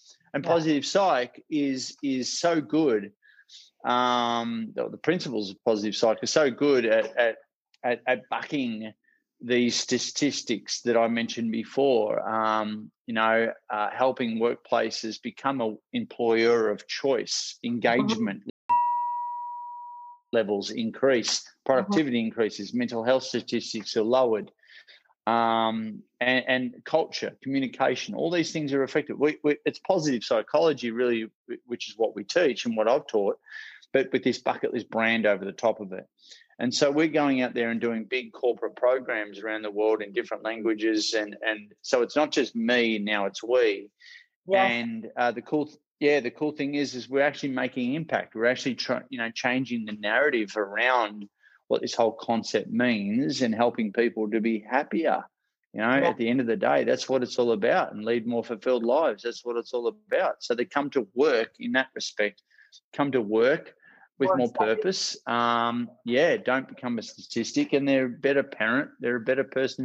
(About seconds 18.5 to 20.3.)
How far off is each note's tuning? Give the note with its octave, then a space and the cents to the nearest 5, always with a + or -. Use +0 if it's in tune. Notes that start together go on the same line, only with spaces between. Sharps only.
B5 -45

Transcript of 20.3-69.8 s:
levels increase, productivity mm-hmm. increases, mental health statistics are lowered um, and, and, culture, communication, all these things are affected. We, we, it's positive psychology, really, which is what we teach and what I've taught, but with this bucket list brand over the top of it. And so we're going out there and doing big corporate programs around the world in different languages, and and so it's not just me now; it's we. Yeah. And uh, the cool, yeah, the cool thing is, is we're actually making impact. We're actually, trying, you know, changing the narrative around what this whole concept means and helping people to be happier. You know, yeah. at the end of the day, that's what it's all about and lead more fulfilled lives. That's what it's all about. So they come to work in that respect, come to work with more, purpose. Um, yeah, don't become a statistic and they're a better parent, they're a better person